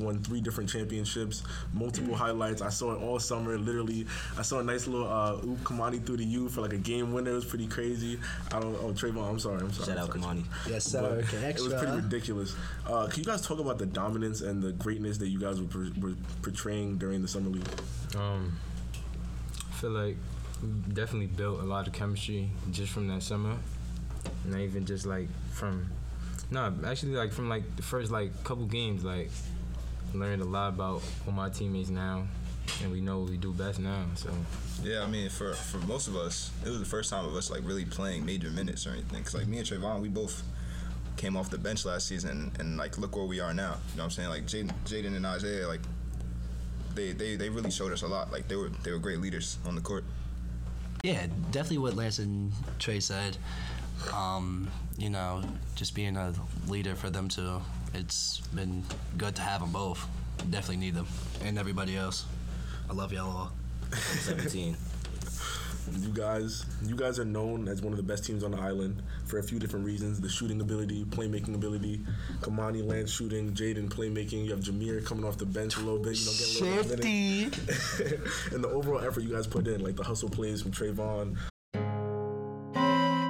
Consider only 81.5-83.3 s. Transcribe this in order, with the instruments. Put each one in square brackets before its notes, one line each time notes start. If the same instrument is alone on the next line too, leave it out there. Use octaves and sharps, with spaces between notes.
[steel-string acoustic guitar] G#2 C#3 G#3
[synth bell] E3 C#5 C6 [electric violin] C4 [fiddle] B5